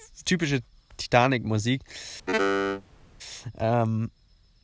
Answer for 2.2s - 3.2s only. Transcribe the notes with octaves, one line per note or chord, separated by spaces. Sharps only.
F#2
A3
G2